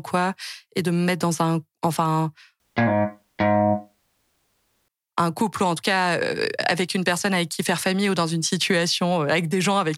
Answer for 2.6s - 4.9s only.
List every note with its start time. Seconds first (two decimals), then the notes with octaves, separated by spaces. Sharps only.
2.78 A#2
2.87 G#2
3.40 G#2